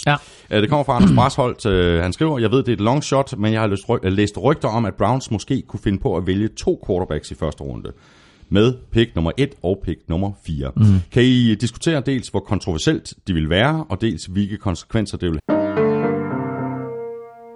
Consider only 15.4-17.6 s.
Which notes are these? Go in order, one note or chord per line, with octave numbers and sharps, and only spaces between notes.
G2 D#4
D3 A3
G2 A#3
C3
C3